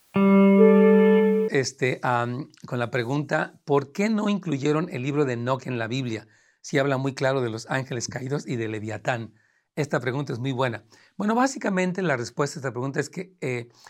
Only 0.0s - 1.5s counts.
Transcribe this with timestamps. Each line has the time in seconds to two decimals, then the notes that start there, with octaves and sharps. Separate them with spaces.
0.16 G3
0.59 A4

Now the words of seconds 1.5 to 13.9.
este, con la pregunta, ¿por qué no incluyeron el libro de Enoch en la Biblia? Si habla muy claro de los ángeles caídos y de Leviatán. Esta pregunta es muy buena. Bueno, básicamente la respuesta a esta pregunta es que eh,